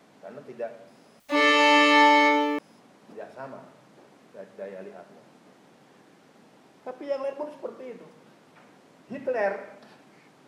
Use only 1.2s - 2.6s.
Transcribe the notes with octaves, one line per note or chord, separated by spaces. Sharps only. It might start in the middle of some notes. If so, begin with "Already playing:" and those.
D4 A4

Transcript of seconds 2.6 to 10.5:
tidak sama daya lihatnya. Tapi yang lain pun seperti itu. Hitler